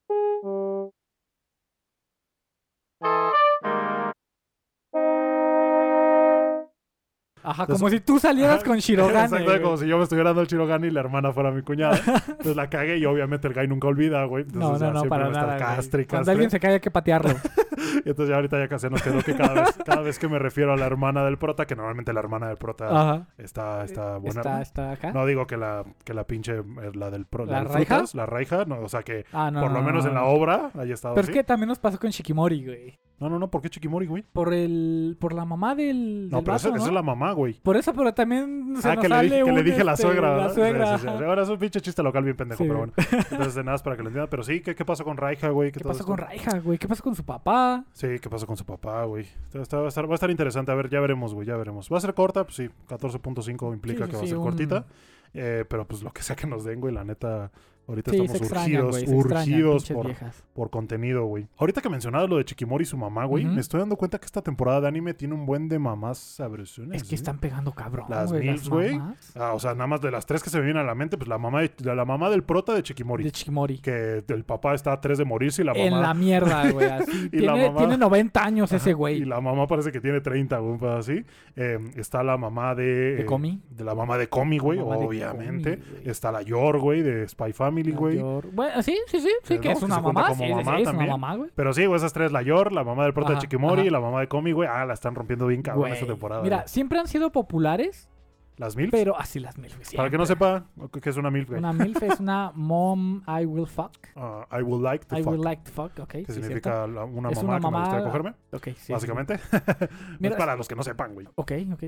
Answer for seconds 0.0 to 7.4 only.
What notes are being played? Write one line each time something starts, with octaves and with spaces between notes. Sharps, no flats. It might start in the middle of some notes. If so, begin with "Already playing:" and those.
G#4
G3
E3 A4 D#5 G#5 A5 C6
D5
D#3 G3 G#3 A#3
C4 D#4